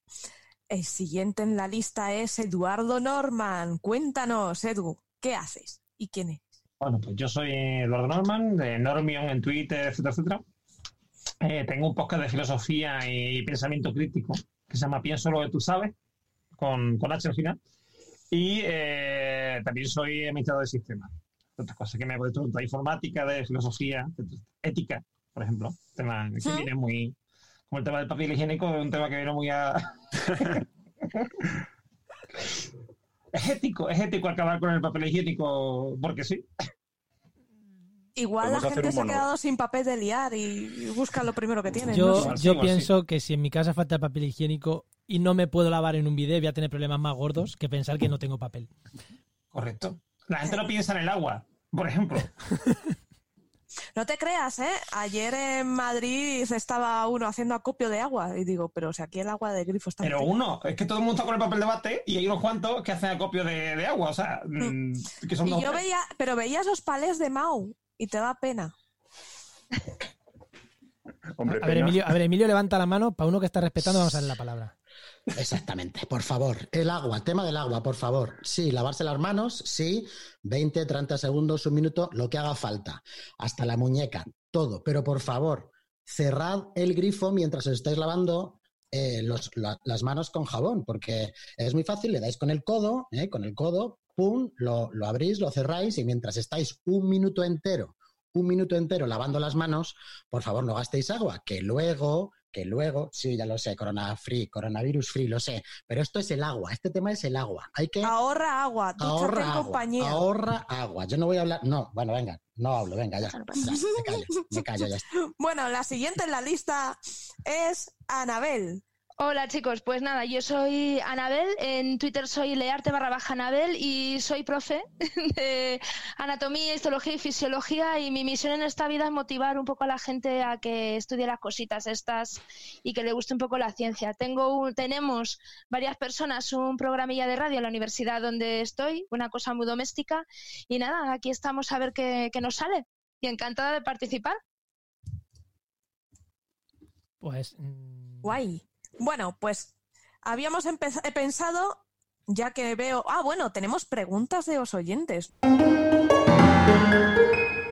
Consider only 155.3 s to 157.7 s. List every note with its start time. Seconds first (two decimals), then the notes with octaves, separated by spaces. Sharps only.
155.43 C4
155.59 D#4
155.92 D#4
156.10 C#5
156.27 E2
156.39 F2
156.68 G#3
156.92 G#6
157.16 A#4
157.33 D#7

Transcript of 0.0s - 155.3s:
El siguiente en la lista es Eduardo Norman. Cuéntanos, Edu, ¿qué haces y quién es? Bueno, pues yo soy Eduardo Norman, de Normion en Twitter, etcétera, etcétera. Eh, tengo un podcast de filosofía y pensamiento crítico que se llama Pienso lo que tú sabes, con, con H al final. Y eh, también soy administrador de sistemas. Otras cosas que me he puesto de informática, de filosofía, ética, por ejemplo. Tema que viene muy. Como el tema del papel higiénico, es un tema que viene muy a. es ético, es ético acabar con el papel higiénico porque sí. Igual la gente se ha quedado sin papel de liar y busca lo primero que tiene. Yo, no sé. Yo pienso que si en mi casa falta papel higiénico y no me puedo lavar en un bidet, voy a tener problemas más gordos que pensar que no tengo papel. Correcto. La gente no piensa en el agua, por ejemplo. No te creas, ¿eh? Ayer en Madrid estaba uno haciendo acopio de agua y digo, pero si aquí el agua del grifo está... Pero uno, es que todo el mundo está con el papel de bate y hay unos cuantos que hacen acopio de, de agua, o sea, mm, que son Y dos. yo veía, pero veías los palés de Mau y te da pena. Hombre, A ver. Emilio, a ver, Emilio levanta la mano. Para uno que está respetando, vamos a darle la palabra. Exactamente, por favor. El agua, tema del agua, por favor. Sí, lavarse las manos, sí, 20, 30 segundos, un minuto, lo que haga falta. Hasta la muñeca, todo. Pero por favor, cerrad el grifo mientras os estáis lavando eh, los- la- las manos con jabón, porque es muy fácil, le dais con el codo, eh, con el codo, pum, lo, lo abrís, lo cerráis y mientras estáis un minuto entero, un minuto entero lavando las manos, por favor no gastéis agua, que luego que luego, sí, ya lo sé, corona free, coronavirus free, lo sé, pero esto es el agua, este tema es el agua. Hay que Ahorra agua, ahorra en agua, compañía. ahorra agua. Yo no voy a hablar, no, bueno, venga, no hablo, venga, ya, ya, me callo, me callo, ya está. Bueno, la siguiente en la lista es Anabel. Hola chicos, pues nada, yo soy Anabel, en Twitter soy learte barra baja Anabel y soy profe de anatomía, histología y fisiología y mi misión en esta vida es motivar un poco a la gente a que estudie las cositas estas y que le guste un poco la ciencia. Tengo un- tenemos varias personas un programilla de radio en la universidad donde estoy, una cosa muy doméstica y nada, aquí estamos a ver qué, qué nos sale y encantada de participar. Pues. mm, Guay. Bueno, pues habíamos he pensado, ya que veo. Ah, bueno, tenemos preguntas de los oyentes.